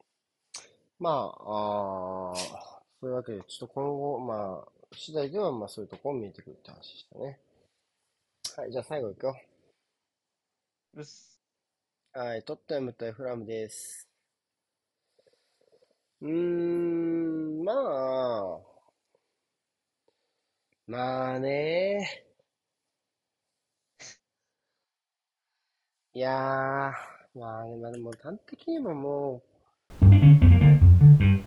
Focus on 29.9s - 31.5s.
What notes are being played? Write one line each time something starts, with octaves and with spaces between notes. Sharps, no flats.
G2 C#4
D4
D3 C#4
F2 B3
A#3
D3 A#3
F2
D3
G2